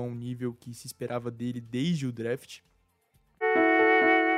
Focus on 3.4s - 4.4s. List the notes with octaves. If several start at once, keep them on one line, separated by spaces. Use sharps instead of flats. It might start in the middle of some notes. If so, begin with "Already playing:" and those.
Already playing: F#4 A4
E4
A4
E4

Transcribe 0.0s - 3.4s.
um nível que se esperava dele desde o draft.